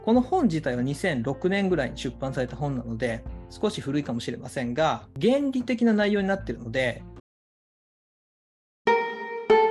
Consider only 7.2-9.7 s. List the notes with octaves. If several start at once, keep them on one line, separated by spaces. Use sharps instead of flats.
A#4
A4